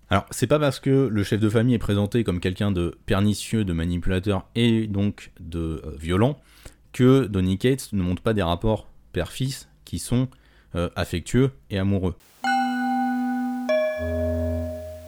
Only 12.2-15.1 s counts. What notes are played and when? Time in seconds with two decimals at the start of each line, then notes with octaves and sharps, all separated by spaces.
12.44 B3 G5 F#6
13.69 D#5
13.99 E2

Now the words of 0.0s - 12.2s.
Alors, c'est pas parce que le chef de famille est présenté comme quelqu'un de pernicieux, de manipulateur et donc de euh, violent que Donny Cates ne montre pas des rapports père-fils qui sont euh, affectueux et amoureux.